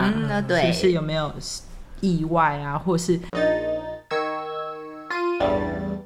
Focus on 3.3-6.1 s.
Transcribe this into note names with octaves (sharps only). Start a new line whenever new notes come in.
A#1 D#4 A6
D#3 C#6 E6 G#6
F4 D#7
A1 E2 G2 G3 A6